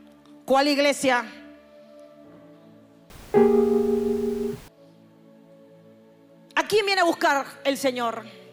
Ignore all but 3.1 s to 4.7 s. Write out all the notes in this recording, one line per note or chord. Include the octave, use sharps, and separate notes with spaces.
A#3 G4 G#4